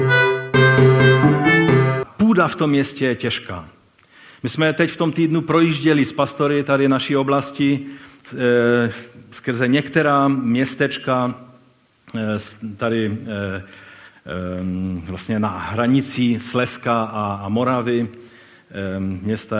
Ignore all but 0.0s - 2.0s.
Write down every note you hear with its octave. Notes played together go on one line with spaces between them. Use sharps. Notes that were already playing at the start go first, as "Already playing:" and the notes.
Already playing: C3
B4
C3 C5
C3
C3 C5
D3
E3 A4
C3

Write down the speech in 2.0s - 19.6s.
půda v tom městě je těžká. My jsme teď v tom týdnu projížděli s pastory tady naší oblasti skrze některá městečka e, tady e, e, vlastně na hranici Slezska a, Moravy, města